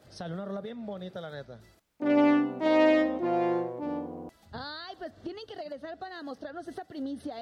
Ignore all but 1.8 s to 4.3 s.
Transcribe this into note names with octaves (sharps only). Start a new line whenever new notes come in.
C3 G3 B3 D4
D#2 D#3 G3 C4 D#4
B2 F3 B3 F4
F2 D#3 B3 D4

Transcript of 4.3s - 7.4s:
Ay, pues tienen que regresar para mostrarnos esa primicia.